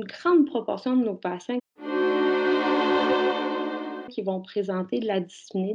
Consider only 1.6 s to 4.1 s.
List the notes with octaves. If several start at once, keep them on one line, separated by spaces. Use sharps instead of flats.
A3 D4 D#4 F#4 C5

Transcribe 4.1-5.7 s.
qui vont présenter de la dyspnée,